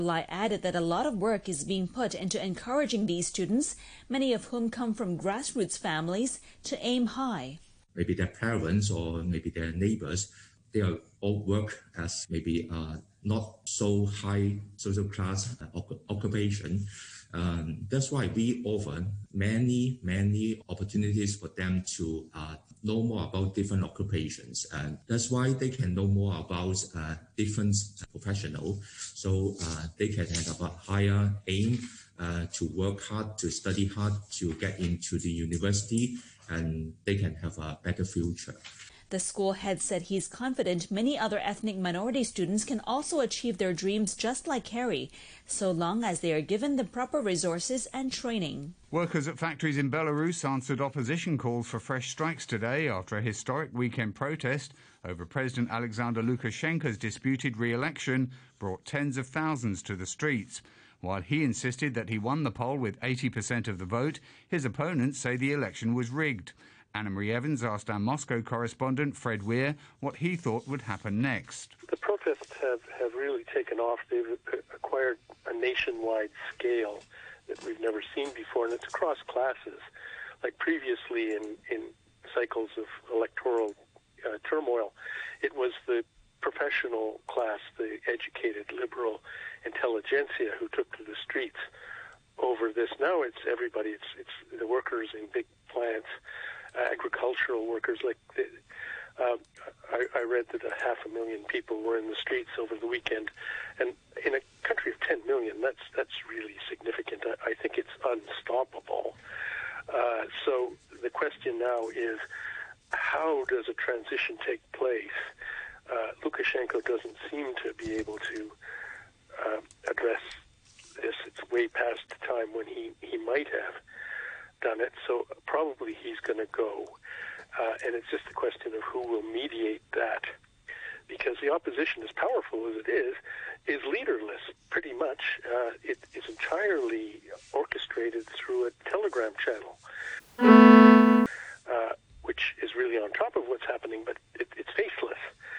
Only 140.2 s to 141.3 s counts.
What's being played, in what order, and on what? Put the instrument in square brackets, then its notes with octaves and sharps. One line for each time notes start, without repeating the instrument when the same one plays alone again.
[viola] A3 B3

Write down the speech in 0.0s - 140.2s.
Lai added that a lot of work is being put into encouraging these students, many of whom come from grassroots families, to aim high. Maybe their parents or maybe their neighbors, they are all work as maybe uh, not so high social class uh, occupation um, that's why we offer many, many opportunities for them to uh, know more about different occupations. And that's why they can know more about uh, different professional. So uh, they can have a higher aim uh, to work hard, to study hard, to get into the university, and they can have a better future. The school head said he's confident many other ethnic minority students can also achieve their dreams just like Harry, so long as they are given the proper resources and training. Workers at factories in Belarus answered opposition calls for fresh strikes today after a historic weekend protest over President Alexander Lukashenko's disputed re-election brought tens of thousands to the streets. While he insisted that he won the poll with 80% of the vote, his opponents say the election was rigged. Annemarie Evans asked our Moscow correspondent Fred Weir what he thought would happen next. The protests have, have really taken off. They've acquired a nationwide scale that we've never seen before, and it's across classes. Like previously in, in cycles of electoral uh, turmoil, it was the professional class, the educated liberal intelligentsia who took to the streets over this. Now it's everybody. It's it's the workers in big plants, agricultural workers. Like the, uh, I, I read that a half a million people were in the streets over the weekend, and in a country of 10 million, that's that's really significant. I, I think it's unstoppable. Uh, so the question now is, how does a transition take place? Uh, Lukashenko doesn't seem to be able to uh, address this. It's way past the time when he, he might have done it, so probably he's going to go. Uh, and it's just a question of who will mediate that. Because the opposition, as powerful as it is, is leaderless, pretty much. Uh, it is entirely orchestrated through a telegram channel,